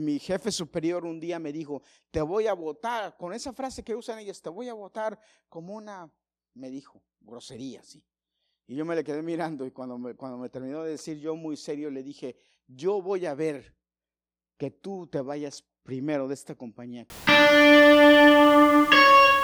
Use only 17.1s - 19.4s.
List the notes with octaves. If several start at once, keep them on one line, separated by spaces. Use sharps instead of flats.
D4
C#5